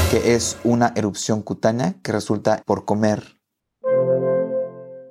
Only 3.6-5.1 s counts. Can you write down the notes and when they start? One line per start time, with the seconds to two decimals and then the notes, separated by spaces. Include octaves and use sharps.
3.84 C3 F3 A3 C5
4.19 C5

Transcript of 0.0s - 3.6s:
que es una erupción cutánea que resulta por comer